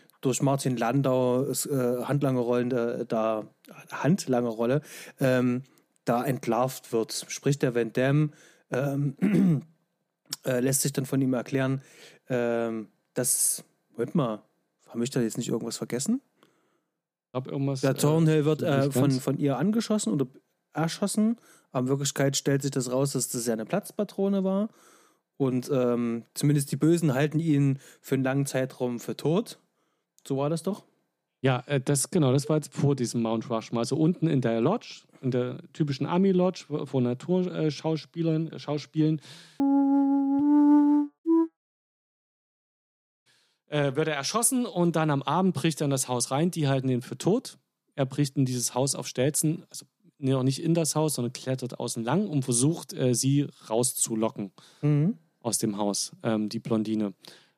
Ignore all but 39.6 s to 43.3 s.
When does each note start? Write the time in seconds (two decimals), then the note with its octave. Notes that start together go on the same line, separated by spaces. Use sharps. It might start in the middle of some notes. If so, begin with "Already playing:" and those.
Already playing: C#4
40.40 D4
41.26 E4